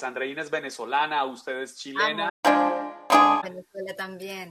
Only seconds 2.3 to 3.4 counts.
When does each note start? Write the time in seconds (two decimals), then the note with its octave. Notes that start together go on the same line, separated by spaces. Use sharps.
2.45 F3 G#3 D4
3.10 D3 G#3 D4 G#4